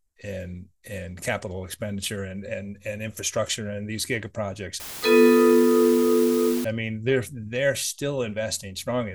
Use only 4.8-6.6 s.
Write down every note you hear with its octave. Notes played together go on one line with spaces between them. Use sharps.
B3 F4 A4 B4 D#6